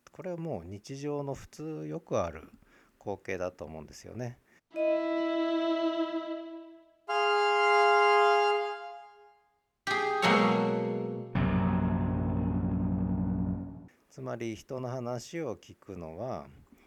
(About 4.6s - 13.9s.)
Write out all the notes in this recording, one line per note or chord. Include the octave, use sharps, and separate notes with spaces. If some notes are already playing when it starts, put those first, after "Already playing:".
E4 D#5
G#4 F5 C6 F6
G4 G#4
B2 F#3 G#3 A#3 A4 C#5
A#1 F#2 C3 F#3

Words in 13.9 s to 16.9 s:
つまり人の話を聞くのは